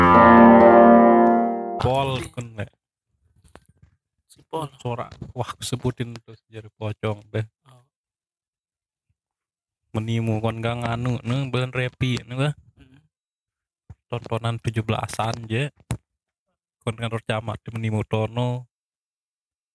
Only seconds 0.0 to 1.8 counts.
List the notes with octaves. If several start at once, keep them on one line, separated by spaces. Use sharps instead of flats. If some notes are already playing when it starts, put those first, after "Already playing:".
Already playing: F2
A#2
G3
A#2